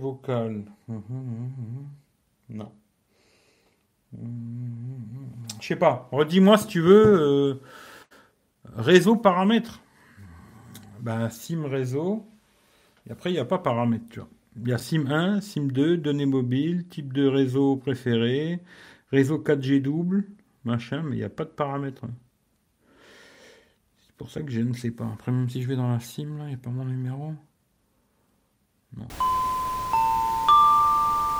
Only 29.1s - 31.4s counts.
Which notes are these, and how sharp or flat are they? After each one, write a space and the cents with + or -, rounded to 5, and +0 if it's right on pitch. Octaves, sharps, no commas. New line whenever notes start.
C6 -40
A5 +40
D6 +15